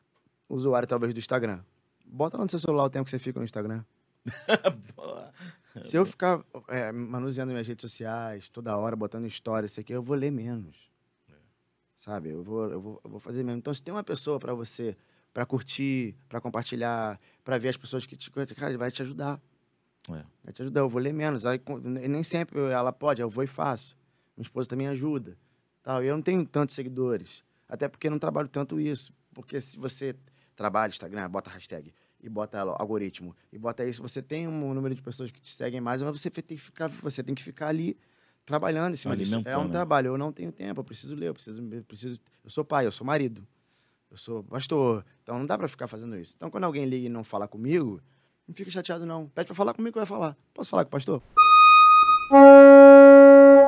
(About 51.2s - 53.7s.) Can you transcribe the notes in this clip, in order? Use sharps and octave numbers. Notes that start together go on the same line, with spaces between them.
D#6
C#4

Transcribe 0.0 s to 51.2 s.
usuário, talvez, do Instagram. Bota lá no seu celular o tempo que você fica no Instagram. Se eu ficar é, manuseando minhas redes sociais toda hora, botando histórias, isso aqui, eu vou ler menos. Sabe? Eu vou, eu, vou, eu vou fazer menos. Então, se tem uma pessoa para você para curtir, para compartilhar, para ver as pessoas que te. Cara, vai te ajudar. É. Vai te ajudar. Eu vou ler menos. Aí, nem sempre ela pode, eu vou e faço. Minha esposa também ajuda. Tal. E eu não tenho tantos seguidores. Até porque eu não trabalho tanto isso. Porque se você trabalha Instagram, bota hashtag e bota algoritmo e bota isso, você tem um número de pessoas que te seguem mais, mas você tem que ficar, você tem que ficar ali trabalhando em cima disso. É um Alimentando. trabalho. Eu não tenho tempo, eu preciso ler, eu preciso, eu preciso. Eu sou pai, eu sou marido, eu sou pastor. Então não dá pra ficar fazendo isso. Então quando alguém liga e não fala comigo, não fica chateado não. Pede pra falar comigo que vai falar. Posso falar com o pastor?